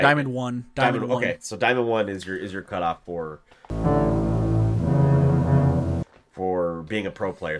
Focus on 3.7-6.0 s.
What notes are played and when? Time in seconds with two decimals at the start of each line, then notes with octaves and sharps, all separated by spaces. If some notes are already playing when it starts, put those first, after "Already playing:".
Already playing: A1 A2
3.84 D3
4.82 F1 E2 C#3
5.46 C#3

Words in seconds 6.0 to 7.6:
for being a pro player.